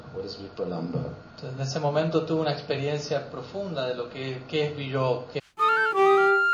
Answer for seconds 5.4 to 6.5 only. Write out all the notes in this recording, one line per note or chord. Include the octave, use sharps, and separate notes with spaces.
A4 D#6
F6
G6
F6
G4 D6
D#6
F6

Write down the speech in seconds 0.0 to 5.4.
What is Vipralamba? Entonces, en ese momento tuve una experiencia profunda de lo que qué es Villog, qué